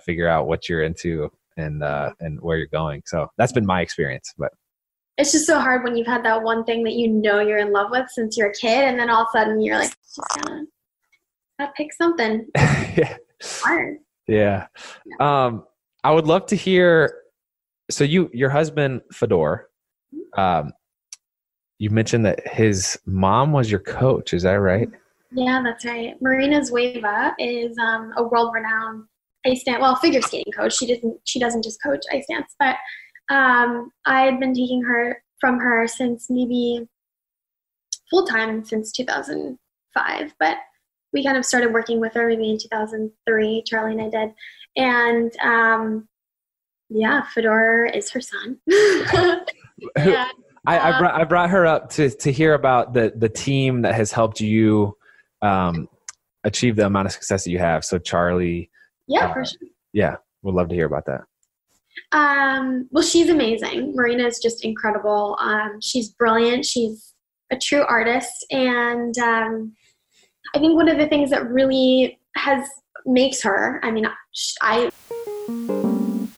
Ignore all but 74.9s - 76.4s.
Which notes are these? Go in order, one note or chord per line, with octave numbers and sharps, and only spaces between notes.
A#4
G#4
A#3
G3 D4 G#4 A#4 C5
G3 A3 A#3 C4 C#4